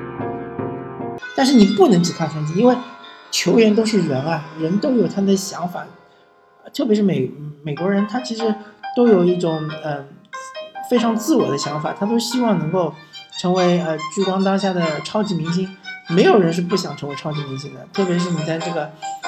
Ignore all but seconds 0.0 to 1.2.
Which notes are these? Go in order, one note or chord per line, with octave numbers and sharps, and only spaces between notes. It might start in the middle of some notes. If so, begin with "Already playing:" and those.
Already playing: D2 C3 F3 A#3
D2 C3 F3 A#3
D2 C3 F3 A#3
C3 F3 A#3